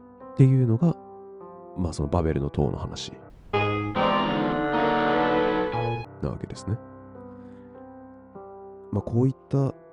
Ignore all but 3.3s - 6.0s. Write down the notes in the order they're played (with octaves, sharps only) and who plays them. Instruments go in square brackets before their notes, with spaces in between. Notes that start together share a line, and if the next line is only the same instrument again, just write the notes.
[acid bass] G#2 [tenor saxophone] G#4
[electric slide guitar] E2 F3 [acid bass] G#3 [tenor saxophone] C4 [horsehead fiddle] D5 A#5
[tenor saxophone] D3 [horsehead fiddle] D#4
[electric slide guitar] F#3 D#4 [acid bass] A#3 [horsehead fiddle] D4 A#4
[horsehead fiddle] A4 B4
[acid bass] A#2 [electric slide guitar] G#5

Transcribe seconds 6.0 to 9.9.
なわけですね。まあこういった